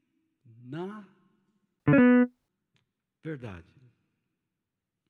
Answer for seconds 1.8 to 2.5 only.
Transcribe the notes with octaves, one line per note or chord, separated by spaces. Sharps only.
D3
C#4
B3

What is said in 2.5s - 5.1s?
verdade.